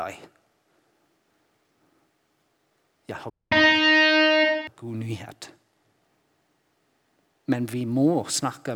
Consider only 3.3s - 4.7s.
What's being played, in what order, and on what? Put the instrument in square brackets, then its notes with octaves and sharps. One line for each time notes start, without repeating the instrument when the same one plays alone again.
[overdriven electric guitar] D#4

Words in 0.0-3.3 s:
deg. Jeg har